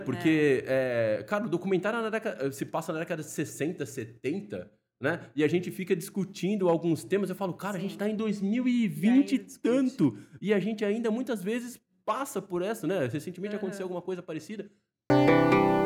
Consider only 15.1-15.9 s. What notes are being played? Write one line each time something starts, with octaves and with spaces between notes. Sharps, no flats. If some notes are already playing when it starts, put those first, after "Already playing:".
Already playing: C3 D4
E3
G3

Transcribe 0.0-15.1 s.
Porque, é, cara, o documentário na década, se passa na década de 60, 70, né? E a gente fica discutindo alguns temas. Eu falo, cara, a Sim. gente tá em E 2020 ainda e tanto. E a gente ainda muitas vezes passa por essa, né? Recentemente aconteceu alguma coisa parecida.